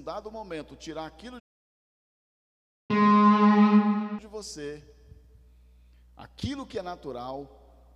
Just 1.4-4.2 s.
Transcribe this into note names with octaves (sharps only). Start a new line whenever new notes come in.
G#3